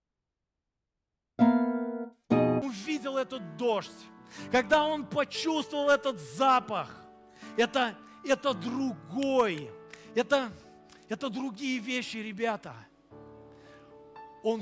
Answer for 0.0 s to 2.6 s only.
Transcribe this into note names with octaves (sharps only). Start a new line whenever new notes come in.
A#3 B3 E5 F5
F2 B2 D#4 G#4 D#5